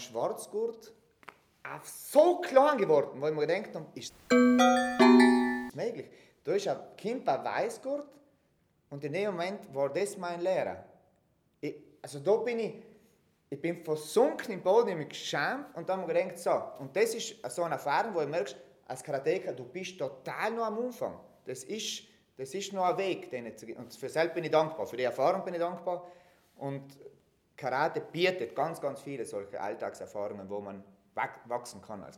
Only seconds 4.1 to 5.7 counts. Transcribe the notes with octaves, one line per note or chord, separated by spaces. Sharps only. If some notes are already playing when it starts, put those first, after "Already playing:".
B3 B4 G6
C5 F#5 D#6 F6
A6
B3 F#4 G4 G5 A5 A#5
G#5 A5 A6 B6